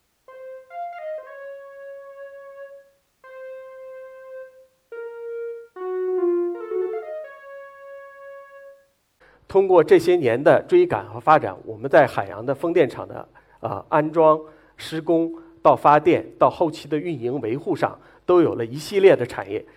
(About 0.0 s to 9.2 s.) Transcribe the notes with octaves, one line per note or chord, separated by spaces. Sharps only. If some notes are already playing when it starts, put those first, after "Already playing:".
C5
F5
F5
D#5
C5
C#5
C5
A#4
F#4
F#4
F4
A#4
A4
F#4
A4
F5
D#5
C#5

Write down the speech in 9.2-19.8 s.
通过这些年的追赶和发展，我们在海洋的风电场的啊安装、施工到发电到后期的运营维护上，都有了一系列的产业。